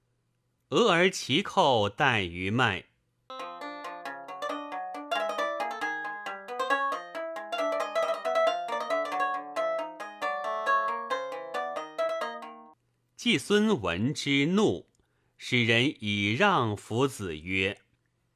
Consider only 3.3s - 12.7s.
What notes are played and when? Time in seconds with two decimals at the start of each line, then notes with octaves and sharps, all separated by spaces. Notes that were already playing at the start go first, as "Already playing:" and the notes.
Already playing: C4
3.39 F3
3.61 D4
3.84 F3
4.05 C#3
4.28 F#3
4.42 D5
4.49 D4 D#5
4.72 F#3
4.94 D4
5.11 F5
5.15 G#3 E5
5.29 D#5
5.38 E4 D5
5.60 A#3 G#4
5.71 A4
5.81 D#3 G#4
6.04 G#3
6.26 G3
6.48 B3
6.59 C5
6.70 C#4 C#5
6.92 F3 D#5
7.15 E4
7.36 G#3
7.52 F5
7.58 D4 E5
7.72 D5
7.80 G#3 D#5
7.95 E5
8.02 G3 D#5
8.08 E5
8.14 D#5
8.25 B3 E5
8.35 E5
8.47 F3 F5
8.68 A#3 D5
8.80 D#5
8.90 D3 E5
9.05 D5
9.12 F#3
9.20 C#5
9.34 D3
9.56 F3 E5
9.79 D#4
10.00 G#3 D#5
10.22 F#3 D5
10.44 A3
10.66 F3 C#5
10.88 A#3
11.10 C#3 C5
11.32 E3
11.54 B3 D5
11.76 D#3 D#5
11.98 E4 E5
12.09 E5
12.21 A#3 D#5
12.42 D#3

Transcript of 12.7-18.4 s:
季孙闻之怒，使人以让夫子曰。